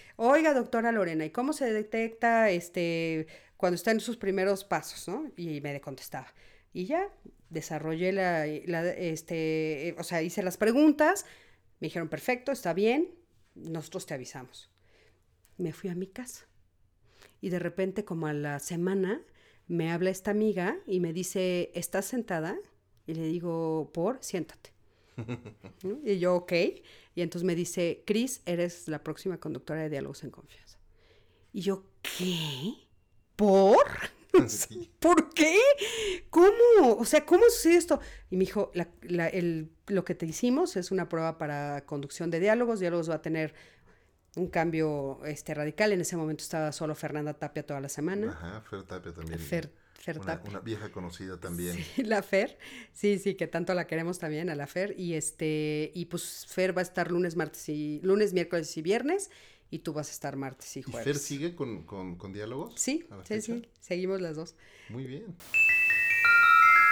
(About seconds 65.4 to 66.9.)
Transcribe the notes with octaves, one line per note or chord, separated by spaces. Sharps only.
E7
B6
A#6
D7
F6
E6
C7
G#6